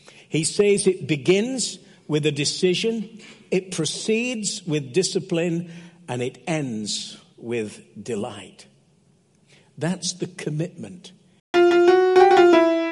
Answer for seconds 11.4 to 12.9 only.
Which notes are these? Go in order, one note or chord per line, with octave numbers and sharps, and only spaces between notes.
F4
F4
F#4
F#4
G4
F#4
F4
E4